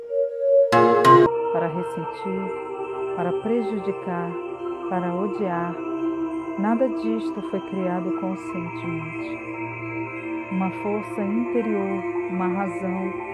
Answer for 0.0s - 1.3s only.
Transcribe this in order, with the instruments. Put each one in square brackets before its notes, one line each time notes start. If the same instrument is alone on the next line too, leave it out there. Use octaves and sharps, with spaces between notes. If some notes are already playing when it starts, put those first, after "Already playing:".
Already playing: [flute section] A#4
C#5
C#5
A#4
A#4
[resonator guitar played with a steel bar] A#2 [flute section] G#4
[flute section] G#4
[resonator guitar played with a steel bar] C3 [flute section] F4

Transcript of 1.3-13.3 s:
para ressentir, para prejudicar, para odiar. Nada disto foi criado conscientemente. Uma força interior, uma razão,